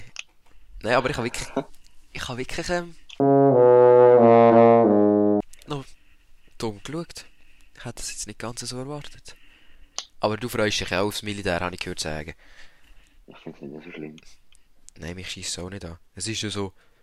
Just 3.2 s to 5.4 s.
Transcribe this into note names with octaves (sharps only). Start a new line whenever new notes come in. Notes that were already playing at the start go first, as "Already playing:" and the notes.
Already playing: C#3
B2
A#2
A#2
G#2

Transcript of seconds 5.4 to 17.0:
noch dumm geschaut. Ich hätte das jetzt nicht ganz so erwartet. Aber du freust dich auch aufs Militär, habe ich gehört sagen. Ich finde es nicht so schlimm. Nein, mich schießt auch nicht an. Es ist ja so